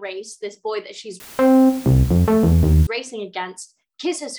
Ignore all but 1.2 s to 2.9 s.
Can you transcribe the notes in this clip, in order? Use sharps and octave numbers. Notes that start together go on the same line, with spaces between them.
C4
C2
F2
A3
E2
D#2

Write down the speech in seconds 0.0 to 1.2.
race, this boy that she's